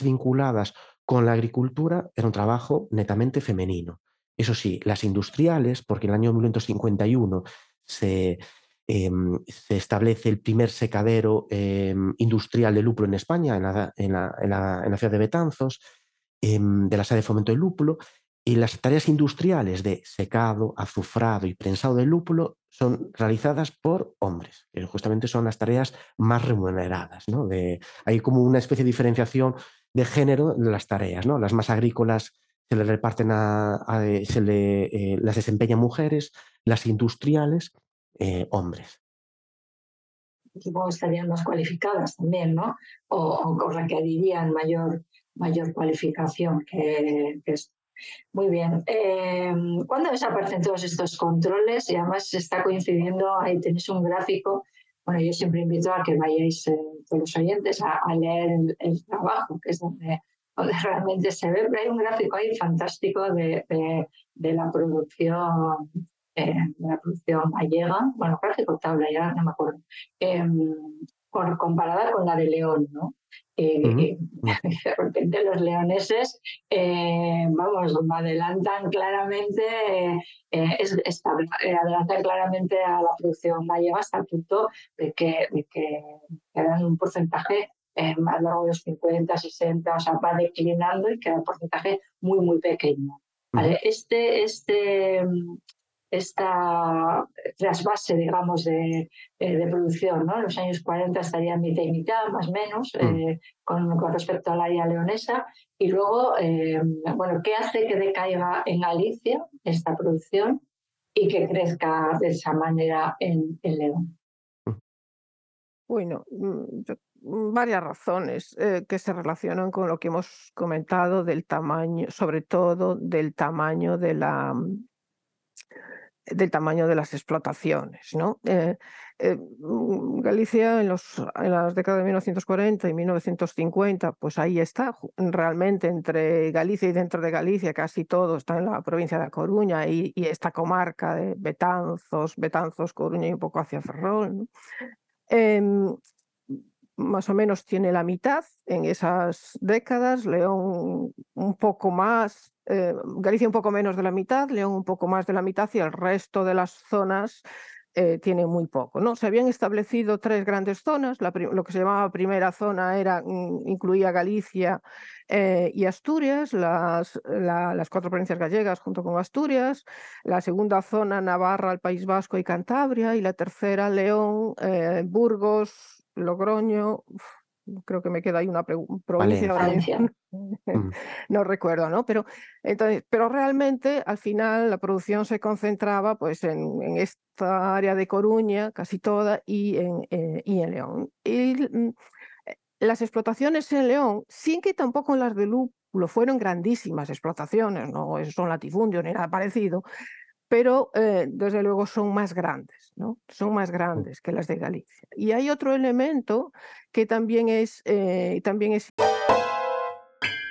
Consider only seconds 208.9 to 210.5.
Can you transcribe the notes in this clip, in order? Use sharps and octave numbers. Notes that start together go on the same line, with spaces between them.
A4 B4 D5 D#5 G5
B4 C5 E5 F5 G#5 C6
G6 G#6 C7 D7 F#7